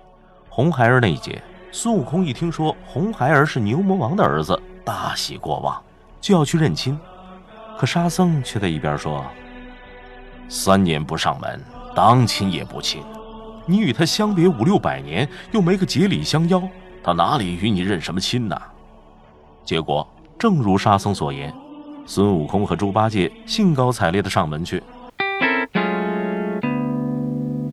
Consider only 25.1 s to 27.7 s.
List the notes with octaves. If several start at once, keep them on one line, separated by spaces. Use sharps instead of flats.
G4
C4 C#4 E4 F#4 A4 A#4
F#3 G#3 A3 C#4 F4 G#4
D2 B3